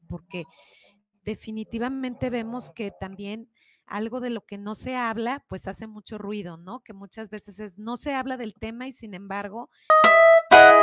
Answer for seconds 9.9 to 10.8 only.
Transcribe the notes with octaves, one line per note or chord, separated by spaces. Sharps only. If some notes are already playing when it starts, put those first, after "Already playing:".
Already playing: D#5
E5
E4 G#4 D#5 F#5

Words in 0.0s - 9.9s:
Porque definitivamente vemos que también algo de lo que no se habla, pues hace mucho ruido, ¿no? Que muchas veces es, no se habla del tema y sin embargo